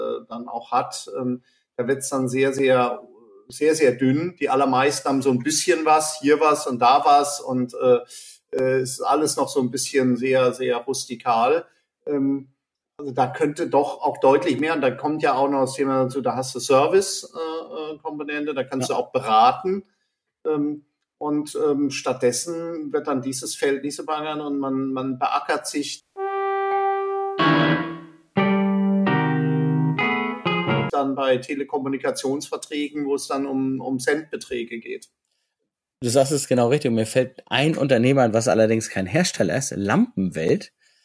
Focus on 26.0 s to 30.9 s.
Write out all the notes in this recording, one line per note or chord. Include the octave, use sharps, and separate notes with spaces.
G4
G5
E2 D#3 D4 E4 C#6
G3 G4 A4 D5
C3 D#3 F#4 G4 A#4
A3 B3 G#4
F3 G#4
C#2 A2 F#3 A#3 G#4 A#4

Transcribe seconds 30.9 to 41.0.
dann bei Telekommunikationsverträgen, wo es dann um, um Centbeträge geht. Du sagst es genau richtig. Mir fällt ein Unternehmer an, was allerdings kein Hersteller ist, Lampenwelt.